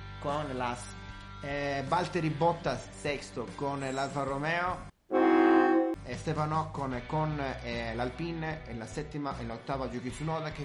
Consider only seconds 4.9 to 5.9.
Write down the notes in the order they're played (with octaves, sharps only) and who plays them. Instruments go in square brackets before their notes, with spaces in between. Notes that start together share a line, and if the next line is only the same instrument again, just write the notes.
[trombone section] G#2 C4 [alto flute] E4 [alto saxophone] F#4